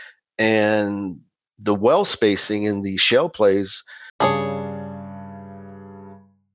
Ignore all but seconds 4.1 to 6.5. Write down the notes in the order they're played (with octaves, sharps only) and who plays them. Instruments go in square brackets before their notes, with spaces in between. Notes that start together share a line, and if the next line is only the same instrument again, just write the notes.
[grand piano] G2 C#3 [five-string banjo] D4 G#4 C#5